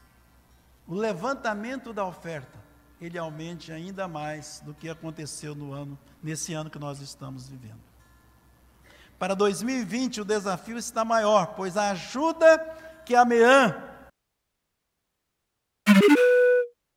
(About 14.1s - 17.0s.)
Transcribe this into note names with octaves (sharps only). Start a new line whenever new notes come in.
G#3
G3
G#4
D4
B4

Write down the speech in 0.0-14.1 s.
o levantamento da oferta ele aumente ainda mais do que aconteceu no ano, nesse ano que nós estamos vivendo. Para 2020 o desafio está maior, pois a ajuda que a MEAN